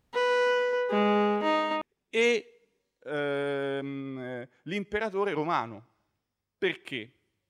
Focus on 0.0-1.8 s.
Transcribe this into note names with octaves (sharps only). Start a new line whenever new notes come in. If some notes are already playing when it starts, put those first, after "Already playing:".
B4
G#3
D#4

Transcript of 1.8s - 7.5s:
e ehm, l'imperatore romano. Perché?